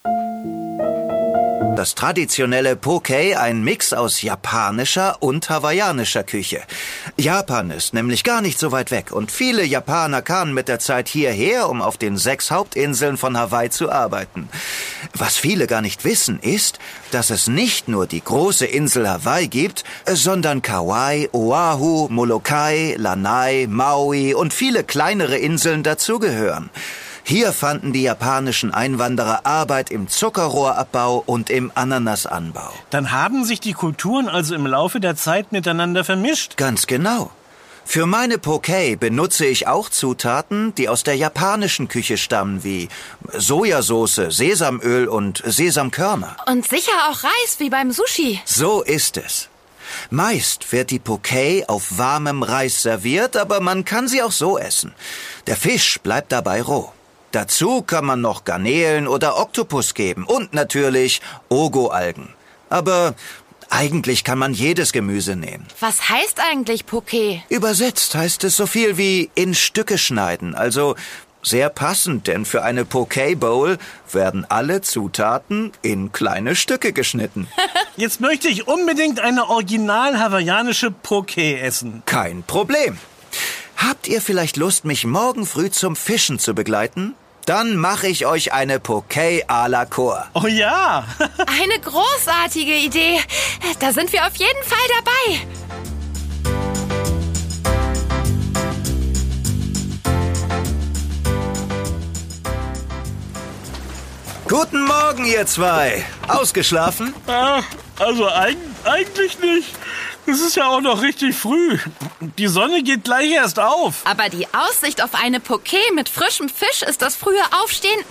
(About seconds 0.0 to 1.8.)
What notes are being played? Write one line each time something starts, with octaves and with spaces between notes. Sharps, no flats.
A3 F5
E3
D#5
A#3 E5
E5
A#3
F5
A2 F5